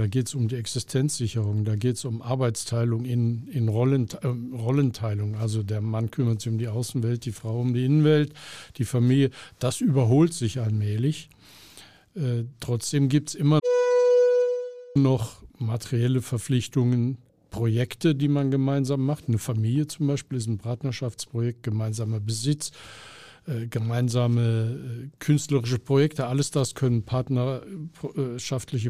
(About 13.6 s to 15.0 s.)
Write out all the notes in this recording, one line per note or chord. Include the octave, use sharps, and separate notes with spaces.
B4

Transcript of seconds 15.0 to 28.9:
noch materielle Verpflichtungen, Projekte, die man gemeinsam macht. Eine Familie zum Beispiel ist ein Partnerschaftsprojekt, gemeinsamer Besitz, äh, gemeinsame äh, künstlerische Projekte. Alles das können partnerschaftliche